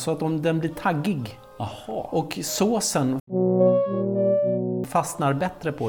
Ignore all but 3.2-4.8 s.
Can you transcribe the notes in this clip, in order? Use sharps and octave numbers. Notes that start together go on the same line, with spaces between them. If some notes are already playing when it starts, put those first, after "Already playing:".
B2 F#3
C#5
A#2 G3
D5
B2 F#3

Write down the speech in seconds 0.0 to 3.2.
så att de, den blir taggig. Jaha. Och såsen